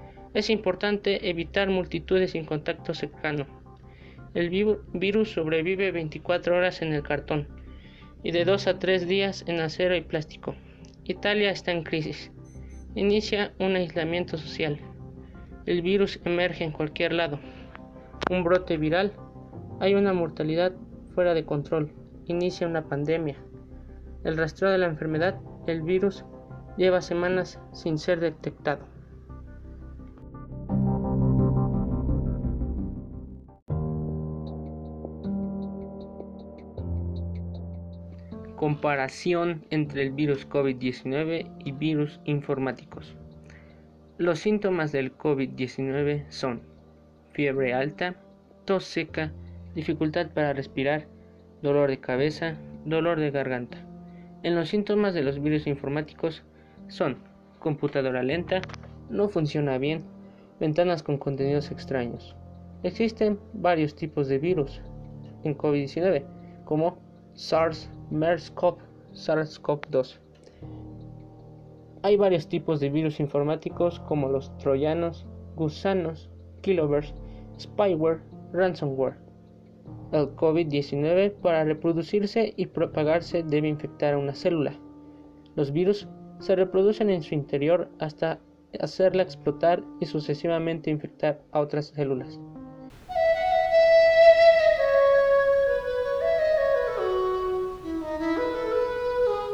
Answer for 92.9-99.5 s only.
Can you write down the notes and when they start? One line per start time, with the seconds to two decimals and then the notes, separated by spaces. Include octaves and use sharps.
93.09 F#5
93.16 E5
93.34 F#5
93.52 E5
93.70 E5
94.60 D#5
94.77 C#5
95.67 B4
95.85 B4
96.04 C#5
96.21 E5
96.39 D#5
96.58 C#5
96.75 B4
96.88 A4
96.99 F#4
97.83 E4
98.01 D#4
98.19 E4
98.37 B4
98.54 A4
98.72 B4
99.27 G#4